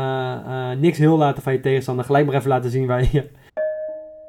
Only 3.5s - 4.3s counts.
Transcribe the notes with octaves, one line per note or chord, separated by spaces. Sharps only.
C#5 D#5
D#4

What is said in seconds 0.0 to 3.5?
Niks heel laten van je tegenstander. Gelijk maar even laten zien waar je,